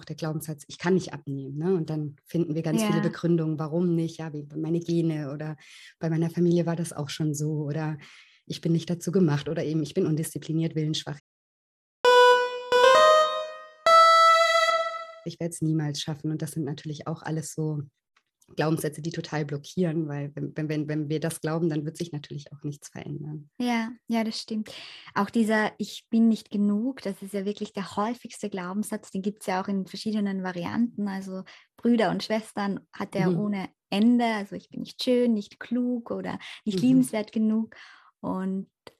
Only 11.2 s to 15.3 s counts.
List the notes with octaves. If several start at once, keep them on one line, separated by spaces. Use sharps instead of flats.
B4
B4
C5
D#5
E5